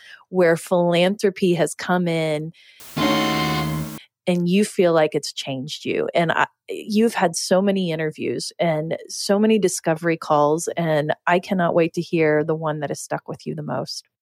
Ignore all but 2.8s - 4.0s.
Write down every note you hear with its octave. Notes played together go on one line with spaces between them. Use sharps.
D#2 A3 C#4 D#4 F4 F#4 D#5 C6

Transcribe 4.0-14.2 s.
and you feel like it's changed you. And I, you've had so many interviews and so many discovery calls, and I cannot wait to hear the one that has stuck with you the most.